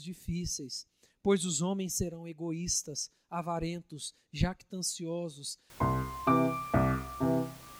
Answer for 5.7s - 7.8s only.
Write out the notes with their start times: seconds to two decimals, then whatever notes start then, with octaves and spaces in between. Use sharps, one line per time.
5.80 C2 C6
6.27 C3 E3 D6
6.74 C2
7.20 C3 E3